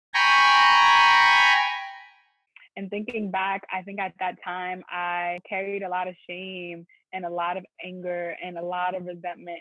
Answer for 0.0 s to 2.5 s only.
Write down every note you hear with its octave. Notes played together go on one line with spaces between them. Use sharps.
G5 G#5 A#5 B5 C#6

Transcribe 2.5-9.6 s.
And thinking back, I think at that time I carried a lot of shame and a lot of anger and a lot of resentment.